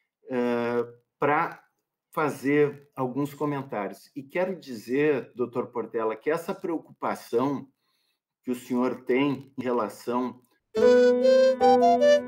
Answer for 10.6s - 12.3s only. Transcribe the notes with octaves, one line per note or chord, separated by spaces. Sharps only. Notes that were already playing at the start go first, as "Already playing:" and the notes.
A3 A4
B3 B4
C5
B3 G5
F5
D5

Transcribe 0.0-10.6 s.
uh, para fazer alguns comentários. E quero dizer, doutor Portela, que essa preocupação que o senhor tem em relação